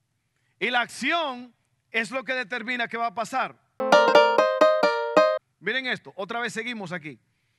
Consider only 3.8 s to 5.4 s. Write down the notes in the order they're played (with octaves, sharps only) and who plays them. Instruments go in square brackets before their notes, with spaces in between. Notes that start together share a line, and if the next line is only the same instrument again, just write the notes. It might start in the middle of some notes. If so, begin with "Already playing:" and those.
Already playing: [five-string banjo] A3 C4
A#4 D5
C5
A#4 D5
C5 D#5
C5 D#5
A#4 D5
C5 D#5